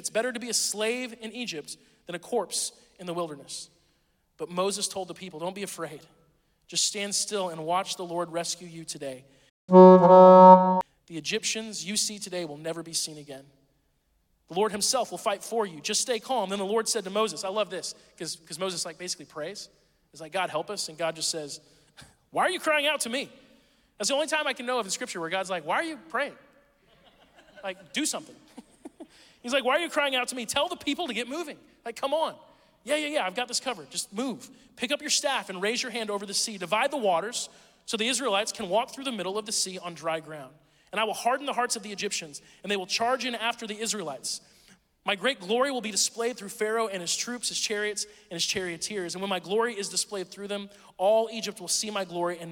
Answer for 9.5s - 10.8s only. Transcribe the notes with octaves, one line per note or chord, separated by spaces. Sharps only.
F#3
F3
F#3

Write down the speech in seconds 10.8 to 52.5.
The Egyptians you see today will never be seen again. The Lord himself will fight for you. Just stay calm. Then the Lord said to Moses, I love this, because Moses like basically prays. He's like, God help us. And God just says, Why are you crying out to me? That's the only time I can know of in scripture where God's like, Why are you praying? Like, do something. He's like, Why are you crying out to me? Tell the people to get moving. Like, come on. Yeah, yeah, yeah, I've got this covered. Just move. Pick up your staff and raise your hand over the sea. Divide the waters so the Israelites can walk through the middle of the sea on dry ground. And I will harden the hearts of the Egyptians, and they will charge in after the Israelites. My great glory will be displayed through Pharaoh and his troops, his chariots, and his charioteers. And when my glory is displayed through them, all Egypt will see my glory and